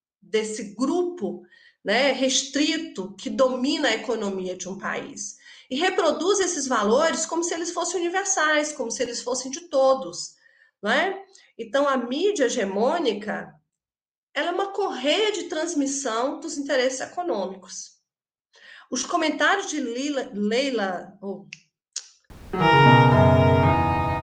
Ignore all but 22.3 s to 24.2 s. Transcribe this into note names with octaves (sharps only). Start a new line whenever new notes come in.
F#3
E3 A#4
C#3
B2
F#2 A#4
E2 D#4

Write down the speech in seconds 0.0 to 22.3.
desse grupo né, restrito que domina a economia de um país. E reproduz esses valores como se eles fossem universais, como se eles fossem de todos. Né? Então, a mídia hegemônica ela é uma correia de transmissão dos interesses econômicos. Os comentários de Lila, Leila, ou